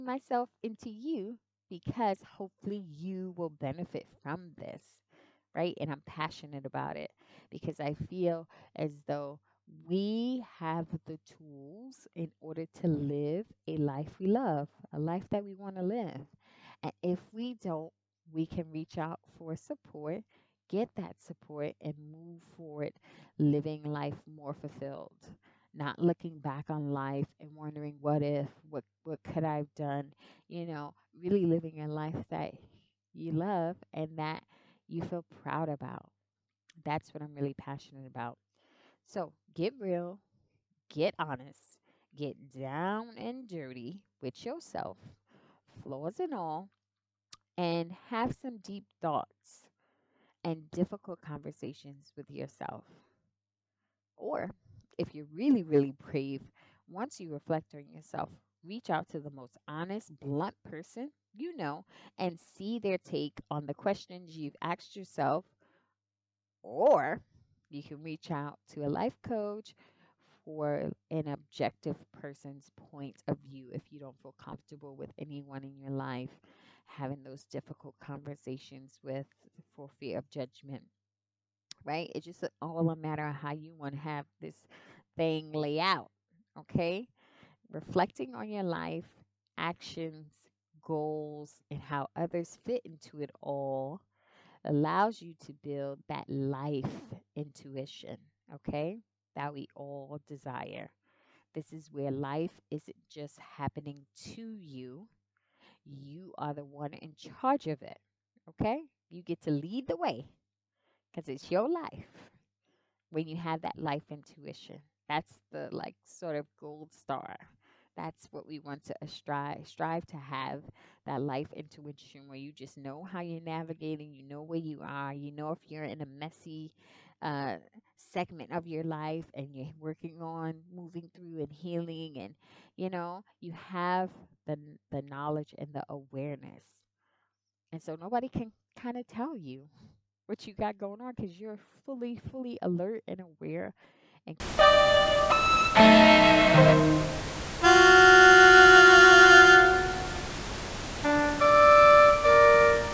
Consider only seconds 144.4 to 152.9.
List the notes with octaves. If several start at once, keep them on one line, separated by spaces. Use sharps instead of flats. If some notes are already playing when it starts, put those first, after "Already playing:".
D5 D#5 G5 D6
E6
B1 A3 D#4 E5 A5
D#3 C5
F4 F#4
D4
D5 E6
A#4 D5